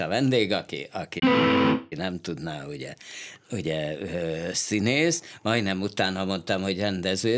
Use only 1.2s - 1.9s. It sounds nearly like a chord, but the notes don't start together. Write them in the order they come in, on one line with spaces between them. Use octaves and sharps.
C4 B4 A3 F4 E4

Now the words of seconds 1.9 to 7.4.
nem tudná, ugye, ugye ö, színész, majdnem utána mondtam, hogy rendező,